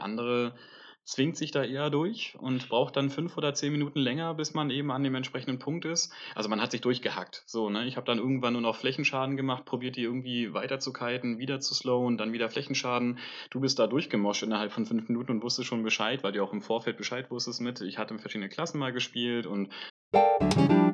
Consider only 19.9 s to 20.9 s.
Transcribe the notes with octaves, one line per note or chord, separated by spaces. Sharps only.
A4 A#4 D5 F5 G5 A5
D2 D3 F#3 E5
C#3 E3 G3 A3 C#4
F3 G3 D4 E4 G4